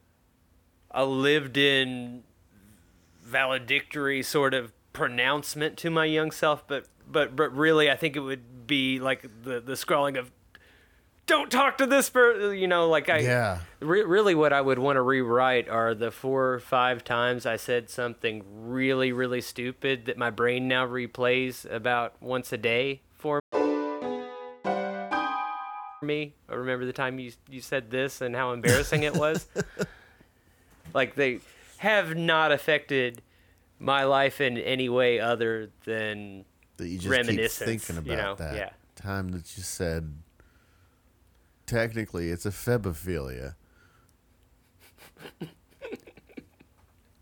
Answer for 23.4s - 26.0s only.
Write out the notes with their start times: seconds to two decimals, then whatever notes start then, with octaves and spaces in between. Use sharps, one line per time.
23.52 D4 F#4 A4 B4 C5 D5
24.02 B3 G#4
24.64 G3 G4 C5 F5 F#5
25.11 G5 G#5 B5 C6 D#6 G6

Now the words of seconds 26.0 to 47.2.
me. I remember the time you you said this and how embarrassing it was. like they have not affected my life in any way other than That you just keep thinking you about know, that yeah. time that you said. Technically, it's a ephebophilia.